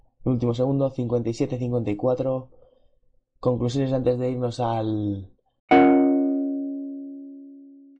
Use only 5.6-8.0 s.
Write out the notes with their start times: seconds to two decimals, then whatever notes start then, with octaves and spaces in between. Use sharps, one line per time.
5.71 C#4 F4 A#4 D#5 F#5